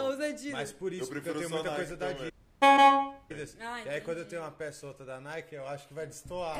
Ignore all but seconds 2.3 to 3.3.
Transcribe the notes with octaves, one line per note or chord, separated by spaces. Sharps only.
C#4
C#4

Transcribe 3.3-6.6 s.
Adidas. Ah, e aí quando eu tenho uma peçota da Nike, eu acho que vai destoar.